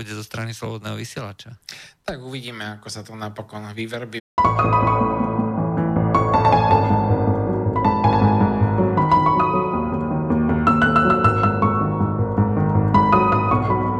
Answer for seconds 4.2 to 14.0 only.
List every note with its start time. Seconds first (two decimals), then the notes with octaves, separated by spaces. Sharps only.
4.38 B5
4.44 A1 C#6
4.59 D#6
4.64 A1
4.73 B5
4.82 A1 C#6
5.01 A2
5.20 A2
5.38 A2
5.57 E3
5.77 E3
5.96 A1
6.15 A1 C#6
6.34 A1 A5
6.45 A5
6.52 A1 G#5
6.71 G#1 A5
6.90 G#2
7.09 G#1
7.27 G#2
7.47 F#3
7.65 G#1
7.76 B5
7.84 G#2 A5
8.04 G#1 G#5
8.13 A5
8.21 G#2
8.40 G#2
8.60 G#1
8.78 F#3
8.97 D#3 B5
9.11 B5
9.17 D#3
9.26 C#6
9.35 F#3 D#6
9.54 F#3
9.73 D#2
9.92 D#2
10.10 D#3
10.30 D#2
10.49 D#2
10.67 D#2 E6
10.82 D#2 F#6
10.96 E6
11.05 F#3
11.10 E6
11.24 G#1 E6
11.43 G#2 E6
11.62 G#2 C#6
11.81 D#3
12.00 G#2
12.18 G#1
12.37 G#2
12.57 D#3
12.74 G#1
12.94 G#2 B5
13.12 F#3 D#6
13.32 G#1 D#6
13.51 B1 C#6
13.69 F#3 B5